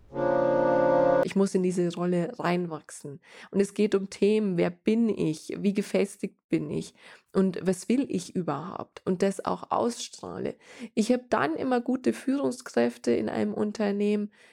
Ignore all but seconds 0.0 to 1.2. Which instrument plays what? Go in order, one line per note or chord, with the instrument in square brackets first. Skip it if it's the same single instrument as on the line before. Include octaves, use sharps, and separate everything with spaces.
[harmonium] C#3 F3 A#3 D4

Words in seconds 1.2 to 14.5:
Ich muss in diese Rolle reinwachsen. Und es geht um Themen, wer bin ich, wie gefestigt bin ich und was will ich überhaupt und das auch ausstrahle. Ich habe dann immer gute Führungskräfte in einem Unternehmen,